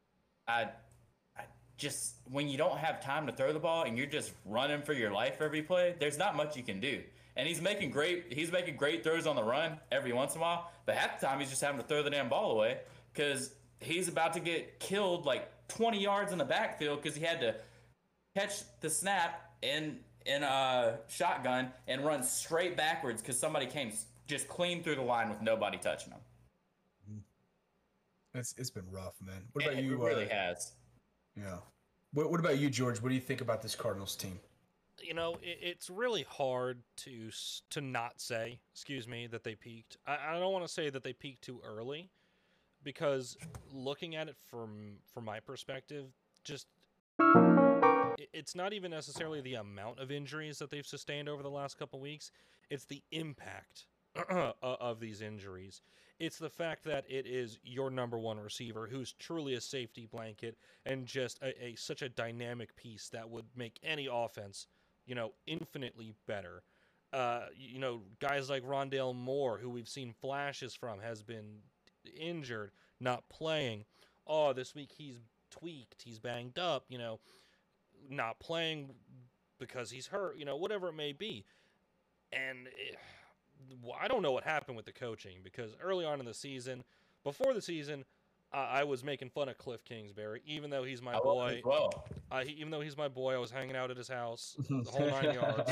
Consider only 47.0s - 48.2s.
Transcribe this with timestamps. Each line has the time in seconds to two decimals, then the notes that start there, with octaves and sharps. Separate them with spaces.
47.19 D4 E4 C#6 E6 F6
47.35 F3 A#3 C#4 D#4
47.57 C#4
47.82 A#4 B4 G5 A#5 C#6 D6